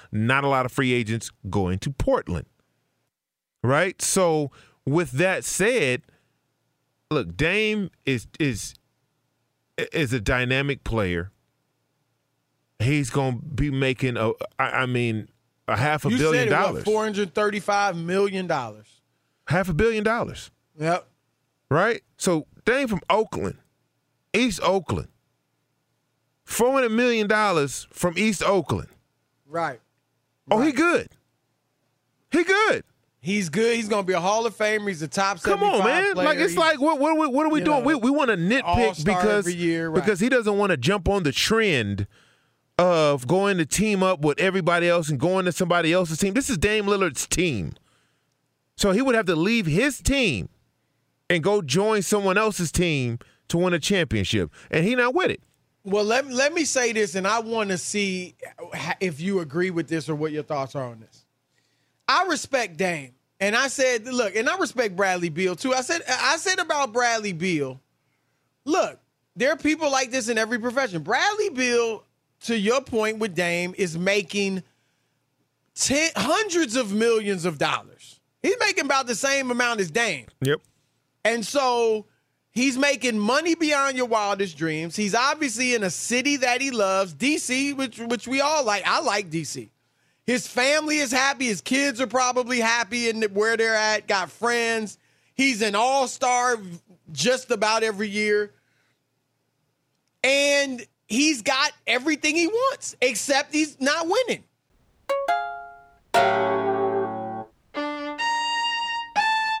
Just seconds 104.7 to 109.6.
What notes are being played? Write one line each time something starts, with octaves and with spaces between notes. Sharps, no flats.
C#5
G#4 F5
A2 F#3 C#4 G4 A#4 F5
D4
A#5
A5